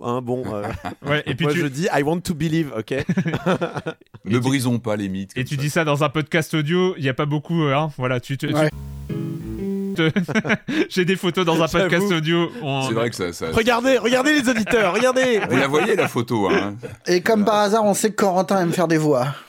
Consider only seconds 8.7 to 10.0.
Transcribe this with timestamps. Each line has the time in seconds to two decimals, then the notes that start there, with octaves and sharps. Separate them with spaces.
8.72 C#2
9.09 A#2 C#3 E3 G#3
9.41 A#1 A2
9.59 G3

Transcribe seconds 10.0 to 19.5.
te- j'ai des photos dans un podcast audio. on- C'est vrai que ça. ça- Regardez, regardez les auditeurs, regardez. Vous la voyez la photo, hein Et comme par hasard, on sait que Corentin aime faire des voix.